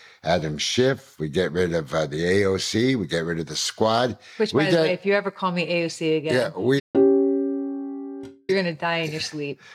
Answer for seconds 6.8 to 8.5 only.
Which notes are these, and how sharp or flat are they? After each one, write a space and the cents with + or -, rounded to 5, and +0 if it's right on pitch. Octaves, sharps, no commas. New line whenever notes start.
C#4 +0 G4 +0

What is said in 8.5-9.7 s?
you're going to die in your sleep.